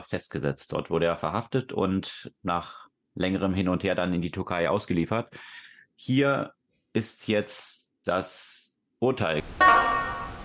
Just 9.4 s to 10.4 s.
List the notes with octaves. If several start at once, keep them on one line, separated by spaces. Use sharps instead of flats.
F#4
A#3
C4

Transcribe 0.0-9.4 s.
festgesetzt. Dort wurde er verhaftet und nach längerem Hin und Her dann in die Türkei ausgeliefert. Hier ist jetzt das Urteil